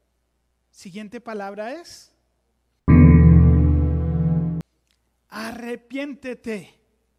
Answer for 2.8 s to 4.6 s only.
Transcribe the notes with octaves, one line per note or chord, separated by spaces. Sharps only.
D#2 B2 D3 E3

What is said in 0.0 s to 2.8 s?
Siguiente palabra es,